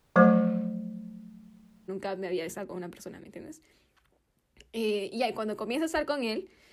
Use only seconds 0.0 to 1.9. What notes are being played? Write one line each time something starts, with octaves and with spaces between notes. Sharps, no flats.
F3 F#3 A3 C5